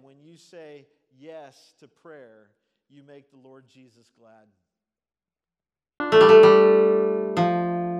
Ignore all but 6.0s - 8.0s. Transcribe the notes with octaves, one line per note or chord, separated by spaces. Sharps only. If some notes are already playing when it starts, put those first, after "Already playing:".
Already playing: D4 F4
A3
G3
A3
G3
F3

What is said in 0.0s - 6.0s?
when you say yes to prayer, you make the Lord Jesus glad.